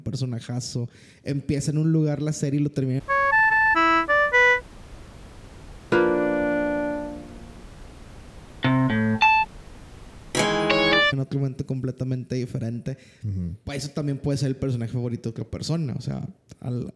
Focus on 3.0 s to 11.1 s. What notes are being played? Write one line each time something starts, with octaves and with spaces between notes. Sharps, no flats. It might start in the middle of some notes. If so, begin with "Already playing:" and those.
C#5
A5
A5
E4
D5
B4
F3 A#3 D4 B4
C3
A2
A5
D#3 E3 G#3
C#5
D5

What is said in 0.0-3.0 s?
personajazo. Empieza en un lugar la serie y lo termina